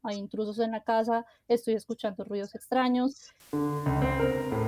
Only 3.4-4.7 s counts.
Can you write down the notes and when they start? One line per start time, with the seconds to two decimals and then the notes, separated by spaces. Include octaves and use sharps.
3.53 D3
3.86 C#2
4.02 C4
4.20 A#4
4.52 A2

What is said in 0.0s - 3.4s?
hay intrusos en la casa, estoy escuchando ruidos extraños.